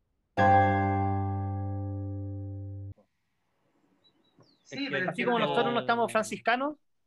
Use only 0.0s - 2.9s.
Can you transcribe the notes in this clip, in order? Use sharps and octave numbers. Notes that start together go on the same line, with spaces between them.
G2 D4 G4 C5 G#6